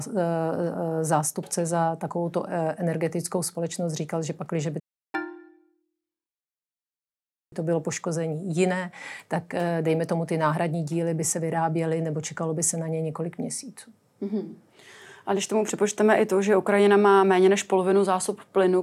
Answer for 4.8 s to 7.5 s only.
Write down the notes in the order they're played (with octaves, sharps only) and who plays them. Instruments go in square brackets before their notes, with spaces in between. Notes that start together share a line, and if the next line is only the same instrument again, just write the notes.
[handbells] D#4 F4 G5 F6 A6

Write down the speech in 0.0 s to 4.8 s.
eh, zástupce za takovou energetickou společnost říkal, že pak, že by